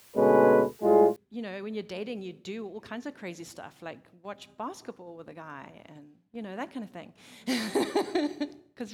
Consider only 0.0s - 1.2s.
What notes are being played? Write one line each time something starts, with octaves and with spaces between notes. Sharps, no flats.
D2 B2 G#3 C#4 A4 B4
A2 G3 G#3 F4 G#4